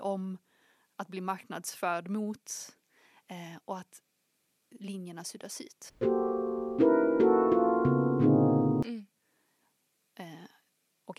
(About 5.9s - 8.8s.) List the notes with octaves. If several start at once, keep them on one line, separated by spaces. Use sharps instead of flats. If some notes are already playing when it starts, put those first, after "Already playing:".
A#3 F#4 G4 A4 C5
C#4 D#4 E4 A#4 B4
A#3 F#4 A4
F4
C#3 B3 C4
A#2 D3 A#3 C4 D#4 G#4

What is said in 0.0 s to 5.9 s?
om att bli marknadsförd mot. Eh, och att linjerna suddas ut.